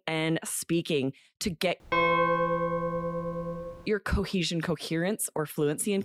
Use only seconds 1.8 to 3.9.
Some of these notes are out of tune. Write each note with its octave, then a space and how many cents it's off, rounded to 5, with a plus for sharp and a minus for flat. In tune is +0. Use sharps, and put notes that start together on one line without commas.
E3 +40 C5 -25 C#6 -30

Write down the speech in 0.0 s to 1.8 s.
and speaking to get